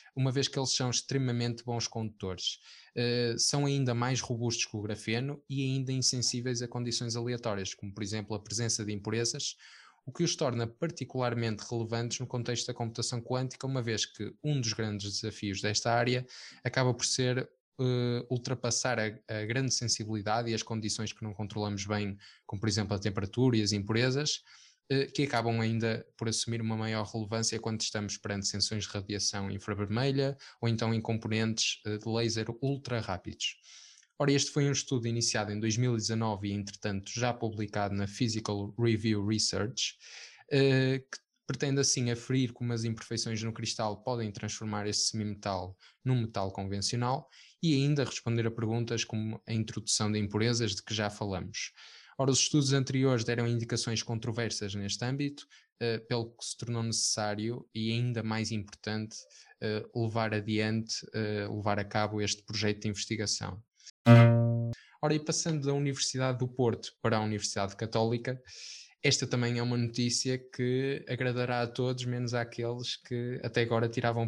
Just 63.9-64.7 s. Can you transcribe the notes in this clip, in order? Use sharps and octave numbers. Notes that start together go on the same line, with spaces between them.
A#2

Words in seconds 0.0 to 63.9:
uma vez que eles são extremamente bons condutores. Uh, são ainda mais robustos que o grafeno e ainda insensíveis a condições aleatórias, como por exemplo a presença de impurezas, o que os torna particularmente relevantes no contexto da computação quântica, uma vez que um dos grandes desafios desta área acaba por ser uh, ultrapassar a, a, grande sensibilidade e as condições que não controlamos bem, como por exemplo a temperatura e as impurezas, uh, que acabam ainda por assumir uma maior relevância quando estamos perante sensões de radiação infravermelha ou então em componentes uh, de laser ultra rápidos. Ora, este foi um estudo iniciado em 2019 e, entretanto, já publicado na Physical Review Research, que pretende assim aferir como as imperfeições no cristal podem transformar este semimetal num metal convencional e ainda responder a perguntas como a introdução de impurezas de que já falamos. Ora, os estudos anteriores deram indicações controversas neste âmbito, uh, pelo que se tornou necessário e ainda mais importante uh, levar adiante, uh, levar a cabo este projeto de investigação.